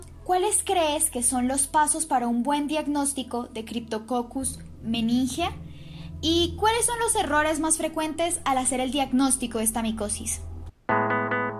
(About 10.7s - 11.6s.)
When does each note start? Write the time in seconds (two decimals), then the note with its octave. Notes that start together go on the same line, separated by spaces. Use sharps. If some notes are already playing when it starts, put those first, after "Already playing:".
10.89 A2 G#3 B3
11.10 B3
11.31 B3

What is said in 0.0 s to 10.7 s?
¿cuáles crees que son los pasos para un buen diagnóstico de Cryptococcus meningia? ¿Y cuáles son los errores más frecuentes al hacer el diagnóstico de esta micosis?